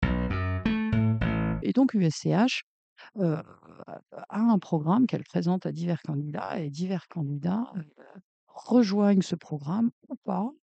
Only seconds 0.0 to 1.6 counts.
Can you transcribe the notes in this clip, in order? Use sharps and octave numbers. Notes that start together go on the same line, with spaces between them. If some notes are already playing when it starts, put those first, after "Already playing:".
B1
F#2
A3
A2
A1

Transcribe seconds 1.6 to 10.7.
Et donc USCH euh, a un programme qu'elle présente à divers candidats et divers candidats euh, rejoignent ce programme ou pas.